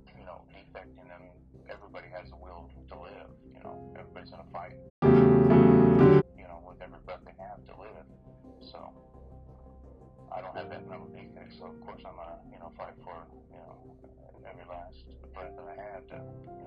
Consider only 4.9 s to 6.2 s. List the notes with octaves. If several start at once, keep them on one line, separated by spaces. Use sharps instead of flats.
E2 C#3 F#3 A3 G4
E2 C#3 F#3 A3
D3 F#3 G4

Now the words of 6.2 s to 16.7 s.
you know, with every breath they have to live. So I don't have that mental defect, so of course I'm gonna, you know, fight for, you know, every last breath that I have to, you